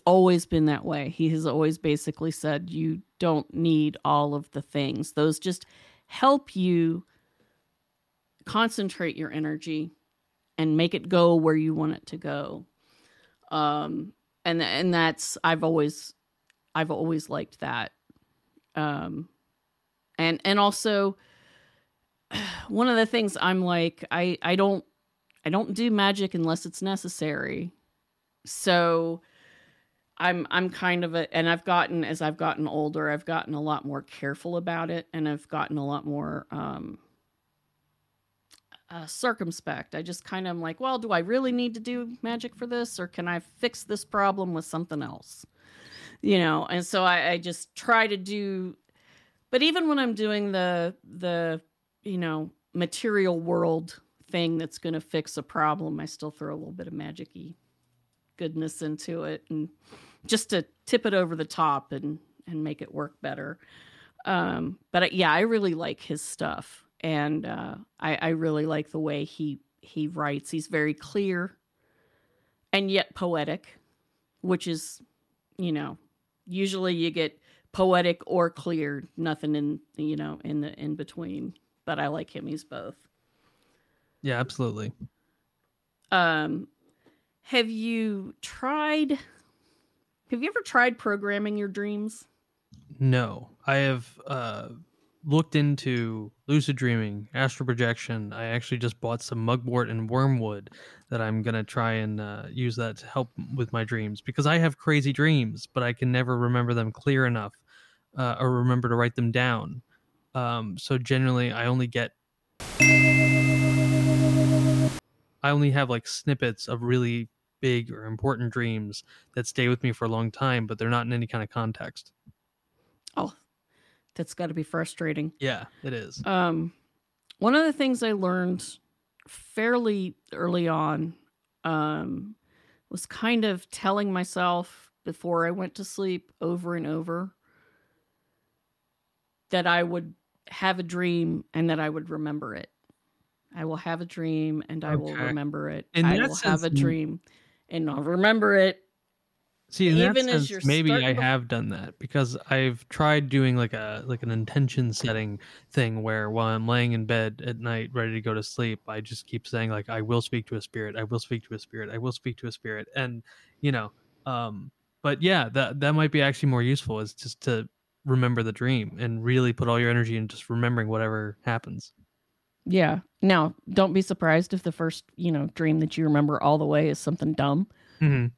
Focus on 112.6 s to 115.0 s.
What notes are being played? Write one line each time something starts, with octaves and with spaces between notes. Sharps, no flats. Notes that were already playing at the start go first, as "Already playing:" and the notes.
C3 D#4 C7 E7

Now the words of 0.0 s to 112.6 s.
always been that way. He has always basically said you don't need all of the things. Those just help you concentrate your energy and make it go where you want it to go. Um and and that's I've always I've always liked that. Um and and also one of the things I'm like I I don't I don't do magic unless it's necessary. So I'm I'm kind of a and I've gotten as I've gotten older, I've gotten a lot more careful about it and I've gotten a lot more um uh, circumspect. I just kind of am like, well, do I really need to do magic for this, or can I fix this problem with something else? You know, and so I, I just try to do. But even when I'm doing the the you know material world thing that's going to fix a problem, I still throw a little bit of magicy goodness into it, and just to tip it over the top and and make it work better. Um, but yeah, I really like his stuff, and uh, I, I really like the way he he writes. He's very clear, and yet poetic, which is, you know, usually you get poetic or clear, nothing in you know in the in between. But I like him. He's both. Yeah absolutely Um, have you tried? Have you ever tried programming your dreams? No, I have uh, looked into lucid dreaming, astral projection. I actually just bought some mugwort and wormwood that I'm gonna try and uh, use that to help with my dreams because I have crazy dreams, but I can never remember them clear enough uh, or remember to write them down. Um, so generally, I only get,